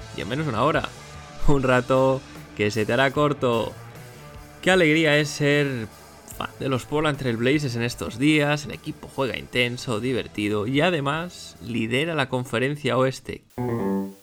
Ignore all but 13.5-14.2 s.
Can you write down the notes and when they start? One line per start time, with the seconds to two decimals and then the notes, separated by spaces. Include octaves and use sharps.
13.58 B2
13.69 A#2
13.79 G2